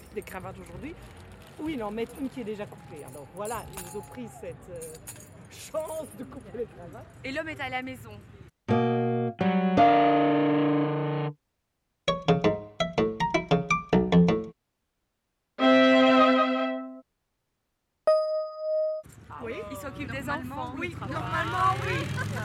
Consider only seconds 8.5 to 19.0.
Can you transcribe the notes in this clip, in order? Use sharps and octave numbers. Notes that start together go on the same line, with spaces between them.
B2 A#3 D#5
F#3 G3
D3 D4 A#4 D#5 F5
C#5
C#3
G#2
E5
A2
A#5
E4
C#3
D6
B1
F2
A2
C4 E5
D#5